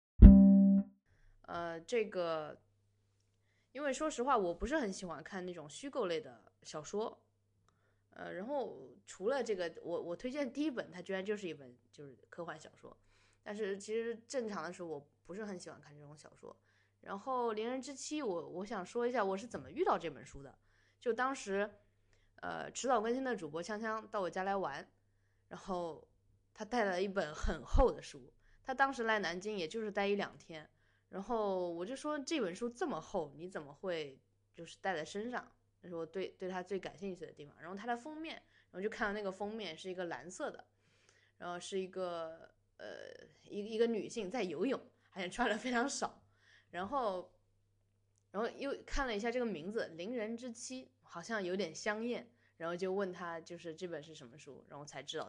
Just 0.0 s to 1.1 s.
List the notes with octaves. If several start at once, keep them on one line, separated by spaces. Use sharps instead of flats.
G3 C4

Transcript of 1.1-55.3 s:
呃，这个，因为说实话，我不是很喜欢看那种虚构类的小说。呃，然后除了这个，我我推荐第一本，它居然就是一本就是科幻小说。但是其实正常的时候，我不是很喜欢看这种小说。然后《邻人之妻》我，我想说一下我是怎么遇到这本书的。就当时，呃，迟早更新的主播锵锵到我家来玩，然后他带了一本很厚的书。他当时来南京也就是待一两天，然后我就说这本书这么厚，你怎么会就是带在身上？这是我对对他最感兴趣的地方。然后它的封面，然后就看到那个封面是一个蓝色的，然后是一个呃一一个女性在游泳，而且穿的非常少。然后，然后又看了一下这个名字《邻人之妻》，好像有点香艳。然后就问他就是这本是什么书，然后才知道。